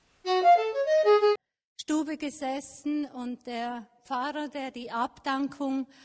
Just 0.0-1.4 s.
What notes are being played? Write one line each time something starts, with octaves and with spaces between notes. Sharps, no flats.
F#4
F5
A4
C#5
D#5
G#4
G#4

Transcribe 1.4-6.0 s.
Stube gesessen und der Pfarrer, der die Abdankung